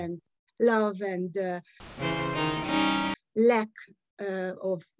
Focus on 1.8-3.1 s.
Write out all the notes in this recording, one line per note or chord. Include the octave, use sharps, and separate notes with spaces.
C#3 E3 C5
D#3 D#4
G3 C#4 D#4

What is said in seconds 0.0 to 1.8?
and love and uh,